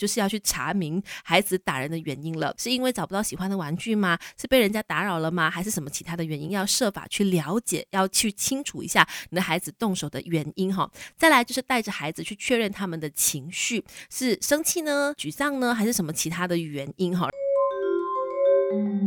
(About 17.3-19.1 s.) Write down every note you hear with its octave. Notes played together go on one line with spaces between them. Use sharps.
C#5
C6
G4
F4
C6
C5
C#5
G4
G#3
G3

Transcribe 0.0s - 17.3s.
就是要去查明孩子打人的原因了。是因为找不到喜欢的玩具吗？是被人家打扰了吗？还是什么其他的原因？要设法去了解，要去清楚一下你的孩子动手的原因哈。再来就是带着孩子去确认他们的情绪是生气呢、沮丧呢，还是什么其他的原因哈？